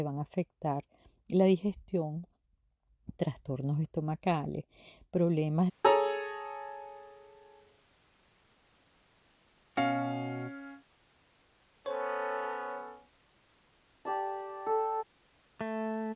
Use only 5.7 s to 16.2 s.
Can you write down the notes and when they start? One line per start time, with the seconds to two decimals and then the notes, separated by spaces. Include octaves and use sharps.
5.84 G#4 A4 C#5 A#5
9.77 B2 C#4 F#4 F5
11.86 B3 C#4 A4 C5 C#5
14.05 G4 D5 A5
14.66 A4
15.61 A3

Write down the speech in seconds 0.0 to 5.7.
van a afectar la digestión, trastornos estomacales, problemas